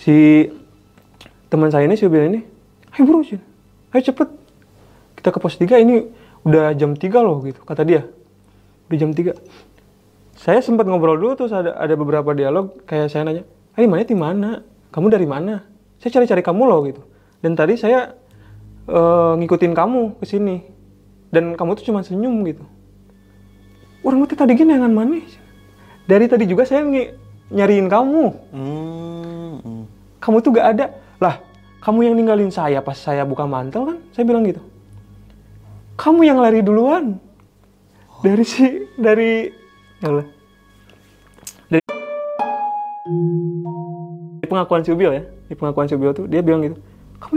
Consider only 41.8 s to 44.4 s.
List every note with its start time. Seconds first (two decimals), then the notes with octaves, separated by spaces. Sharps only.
41.89 D5
42.39 G#5
43.05 D#3 E3 F4
43.65 F5 A#5